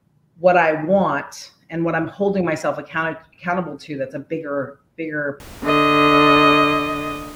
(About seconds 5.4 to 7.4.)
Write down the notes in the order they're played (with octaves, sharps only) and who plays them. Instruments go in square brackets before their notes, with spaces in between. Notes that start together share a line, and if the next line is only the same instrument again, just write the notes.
[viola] D3 D#5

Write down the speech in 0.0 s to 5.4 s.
what I want and what I'm holding myself account- accountable to that's a bigger bigger